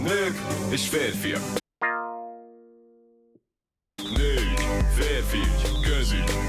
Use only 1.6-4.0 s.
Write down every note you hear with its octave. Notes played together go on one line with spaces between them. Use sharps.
A#3 F4 D#5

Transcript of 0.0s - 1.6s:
Nők és férfiak.